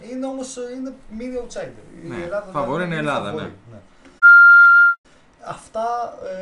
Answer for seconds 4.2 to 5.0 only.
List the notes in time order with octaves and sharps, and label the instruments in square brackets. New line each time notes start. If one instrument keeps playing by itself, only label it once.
[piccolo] F6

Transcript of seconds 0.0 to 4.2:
Είναι όμως είναι mini outsider. Ναι. Η Ελλάδα φαβόρη είναι η Ελλάδα, ναι. ναι.